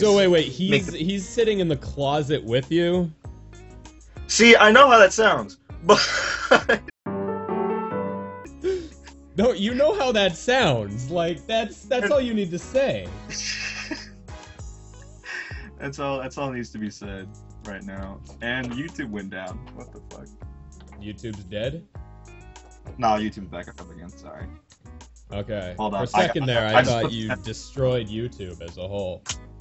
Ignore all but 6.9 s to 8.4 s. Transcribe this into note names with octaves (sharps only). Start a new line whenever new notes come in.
G2 G4
A4
F#3 A3 G4
A4
G2 B4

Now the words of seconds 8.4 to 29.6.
No, you know how that sounds. Like that's that's all you need to say. that's all. That's all needs to be said right now. And YouTube went down. What the fuck? YouTube's dead. No, YouTube's back up again. Sorry. Okay. Hold on. For a second I- there, I I, thought you destroyed YouTube as a whole.